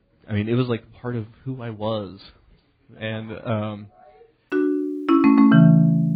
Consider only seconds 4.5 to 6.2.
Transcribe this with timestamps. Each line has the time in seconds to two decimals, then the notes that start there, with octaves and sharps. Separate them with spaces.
4.52 D4 F#4
5.09 C#4 E4
5.24 A3 C#4
5.38 A3 C#4
5.52 C#3 E3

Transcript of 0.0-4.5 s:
I mean it was like part of who I was. And um